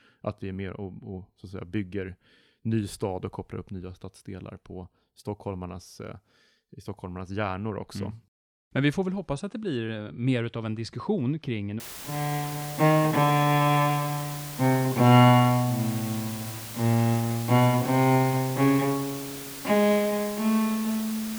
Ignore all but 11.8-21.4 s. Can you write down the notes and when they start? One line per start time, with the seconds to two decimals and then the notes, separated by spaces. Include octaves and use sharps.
12.06 D3
12.79 D#3
13.14 D3
14.59 C3
14.95 B2
15.67 A2
16.76 A#2
17.48 B2
17.85 C3
18.56 C#3
19.65 G#3
20.37 A3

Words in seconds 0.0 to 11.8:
Att vi är mer och, och så att säga, bygger ny stad och kopplar upp nya stadsdelar på stockholmarnas, eh, i stockholmarnas hjärnor också. Mm. Men vi får väl hoppas att det blir eh, mer av en diskussion kring, nu